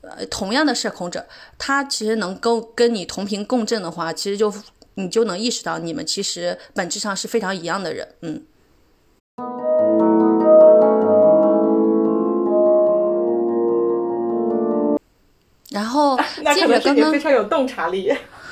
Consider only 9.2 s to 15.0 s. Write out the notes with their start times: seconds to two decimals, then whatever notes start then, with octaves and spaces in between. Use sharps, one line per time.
9.38 B3
9.58 D#4
9.79 A2
9.99 F#3
10.20 B3
10.40 D#4
10.60 A3
10.81 C#4
11.01 G#2
11.22 E3
11.43 A3
11.63 C#4
11.84 C#4
12.05 F3
12.25 F3
12.46 G#3
12.66 C#4
12.86 F3
13.06 A#3
13.27 A#2
13.48 A#2
13.68 F3
13.89 A#3
14.09 A#2
14.29 A3
14.50 D4
14.71 D3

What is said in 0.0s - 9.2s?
同样的社恐者，他其实能够跟你同频共振的话，其实就你就能意识到你们其实本质上是非常一样的人，嗯。